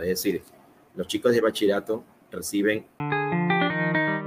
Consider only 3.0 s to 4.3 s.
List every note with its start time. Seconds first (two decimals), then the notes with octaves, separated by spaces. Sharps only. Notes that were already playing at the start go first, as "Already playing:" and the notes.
Already playing: D3
3.12 G#4
3.32 F3
3.50 G4
3.61 D4
3.70 D#3 D#4
3.95 D#4
4.08 G3